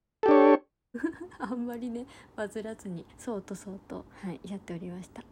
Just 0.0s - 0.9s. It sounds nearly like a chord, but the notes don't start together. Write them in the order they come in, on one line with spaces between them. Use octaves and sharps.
A4 G4 D4 C#5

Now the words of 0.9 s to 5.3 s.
あんまりねバズらずにそうとそうと、はい、やっておりました。